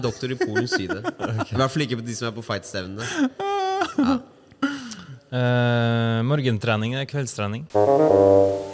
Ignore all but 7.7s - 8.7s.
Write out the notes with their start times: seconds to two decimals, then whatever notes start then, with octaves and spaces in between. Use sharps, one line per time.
7.75 G#2
7.86 C#3
7.98 D#3
8.10 G2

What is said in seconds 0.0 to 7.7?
doktor i Polen sy det. I hvert fall ikke på de som er på fightstevnene. Eh, morgentrening eller kveldstrening?